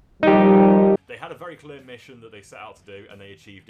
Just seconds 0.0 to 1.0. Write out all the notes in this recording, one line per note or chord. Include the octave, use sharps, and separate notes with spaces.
D#3 F3 G3 D#4 G4